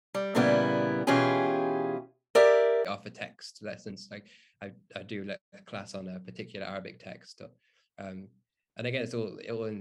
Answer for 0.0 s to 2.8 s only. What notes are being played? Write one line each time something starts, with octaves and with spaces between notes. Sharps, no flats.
G3
A#2 C#3 E3 G3 B3 E4
B2 E3 C#4 F4 G4 G#4
G4 A#4 D5 E5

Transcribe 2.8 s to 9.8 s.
offer text lessons. Like i, I do a class on a particular arabic text um, and again it's all all in